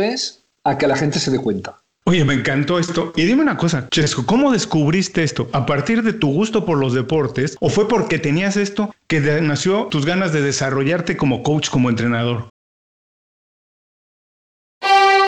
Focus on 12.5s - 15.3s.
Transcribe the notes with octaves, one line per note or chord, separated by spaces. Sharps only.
G4